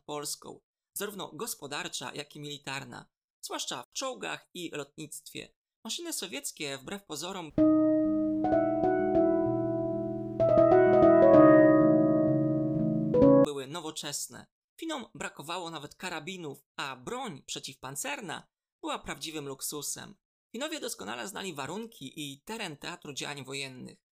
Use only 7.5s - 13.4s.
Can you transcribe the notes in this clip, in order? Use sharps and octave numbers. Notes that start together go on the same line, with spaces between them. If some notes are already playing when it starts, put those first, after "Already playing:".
B2 D#4 D#5
G#3
F#5
B2 E4 E5
F#4 F#5
G#3
E4 E5
B2
G#3
B2 E5
D#5
E4 E5
F#4 F#5
G#3
D#5
E4 E5
C#5
C#3 D#4 D#5
E3 A3
C#3
E3 A3
B4
C#3 C#4 C#5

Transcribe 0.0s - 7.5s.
Polską, zarówno gospodarcza, jak i militarna, zwłaszcza w czołgach i lotnictwie. Maszyny sowieckie wbrew pozorom